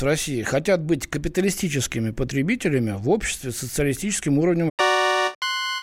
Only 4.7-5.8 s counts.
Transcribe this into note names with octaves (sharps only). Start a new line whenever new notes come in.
F#4 D5 A#5
C6 F#6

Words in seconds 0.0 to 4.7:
России хотят быть капиталистическими потребителями в обществе с социалистическим уровнем